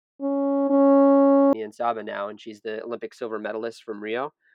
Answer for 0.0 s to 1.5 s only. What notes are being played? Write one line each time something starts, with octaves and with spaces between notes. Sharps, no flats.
C#4
C#4